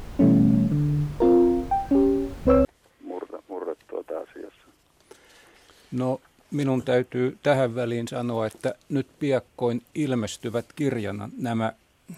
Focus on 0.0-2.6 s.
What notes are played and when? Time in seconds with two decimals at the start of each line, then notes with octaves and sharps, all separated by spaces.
0.19 B2 E3 G3 A3 C#4
0.71 D3
1.20 C4 F4 A#4
1.71 G5
1.91 C#4 G4
2.45 C#2 C4 B4 C#5 E6